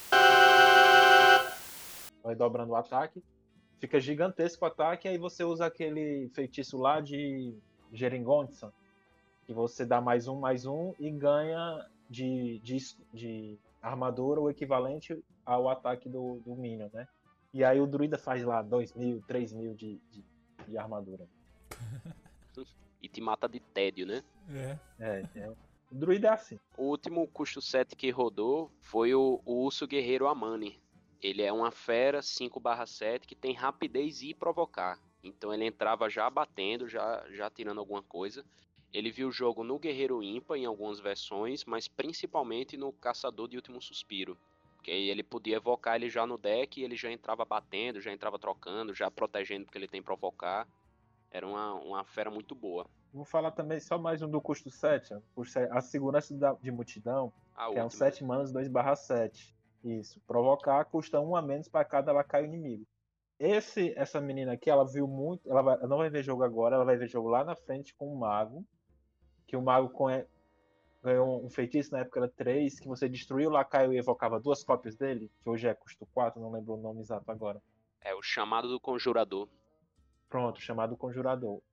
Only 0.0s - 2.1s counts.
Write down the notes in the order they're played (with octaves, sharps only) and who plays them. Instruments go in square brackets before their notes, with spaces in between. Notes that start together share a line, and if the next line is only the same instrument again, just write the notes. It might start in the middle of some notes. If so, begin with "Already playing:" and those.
[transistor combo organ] F#4 G4 C5 E5 F#5 G5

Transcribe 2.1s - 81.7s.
Vai dobrando o ataque. Fica gigantesco o ataque, aí você usa aquele feitiço lá de Geringonson. Que você dá mais um, mais um e ganha de, de, de armadura o equivalente ao ataque do, do Minion, né? E aí o druida faz lá 2 mil, 3 mil de, de, de armadura. E te mata de tédio, né? É. É, é. O druida é assim. O último custo 7 que rodou foi o, o Urso Guerreiro Amani. Ele é uma fera 5/7 que tem rapidez e provocar. Então ele entrava já batendo, já, já tirando alguma coisa. Ele viu o jogo no Guerreiro Ímpar em algumas versões, mas principalmente no Caçador de Último Suspiro. Que aí ele podia evocar ele já no deck e ele já entrava batendo, já entrava trocando, já protegendo porque ele tem provocar. Era uma, uma fera muito boa. Vou falar também só mais um do custo 7. ó. Custo sete, A segurança de multidão A Que é um última. 7 manas 2 barra 7. Isso. Provocar custa um a menos para cada lacaio inimigo. Esse, essa menina aqui, ela viu muito. Ela, vai- ela não vai ver jogo agora, ela vai ver jogo lá na frente com o mago. Que o mago com- ganhou um feitiço na época era 3, que você destruiu o lacaio e evocava duas cópias dele, que hoje é custo 4, não lembro o nome exato agora. É o chamado do Conjurador. Pronto, chamado Conjurador.